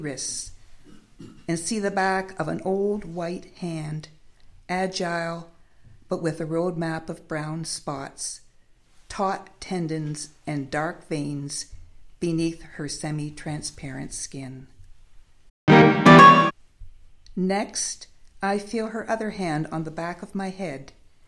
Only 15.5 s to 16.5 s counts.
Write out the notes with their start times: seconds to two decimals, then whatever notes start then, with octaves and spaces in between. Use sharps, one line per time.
15.68 D#3 G3 A#3
16.06 E3 G3 B3 D5
16.19 C#5